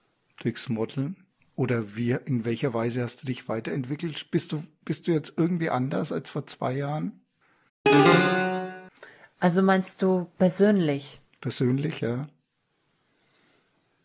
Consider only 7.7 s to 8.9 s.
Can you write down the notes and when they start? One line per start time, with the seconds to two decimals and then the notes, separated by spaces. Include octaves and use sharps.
7.86 G#4
7.92 D3
7.99 G4
8.05 F3
8.12 F#3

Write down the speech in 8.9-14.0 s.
Also meinst du persönlich? Persönlich, ja.